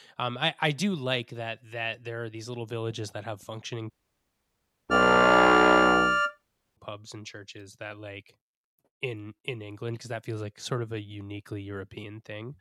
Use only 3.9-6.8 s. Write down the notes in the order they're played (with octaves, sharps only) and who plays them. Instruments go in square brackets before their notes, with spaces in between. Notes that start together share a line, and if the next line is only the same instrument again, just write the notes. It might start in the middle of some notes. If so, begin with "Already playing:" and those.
[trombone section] B1 [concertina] D5 F6